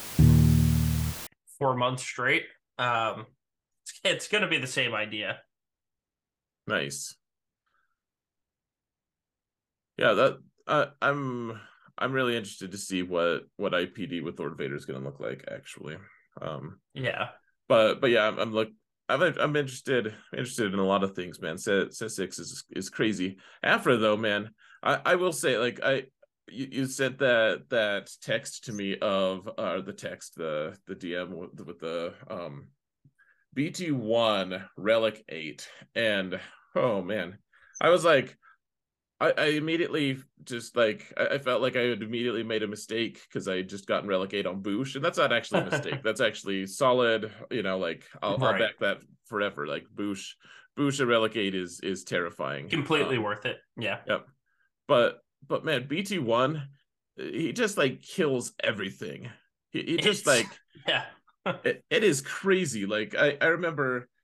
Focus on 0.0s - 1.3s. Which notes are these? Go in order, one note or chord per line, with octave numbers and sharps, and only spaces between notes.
D#2 A#2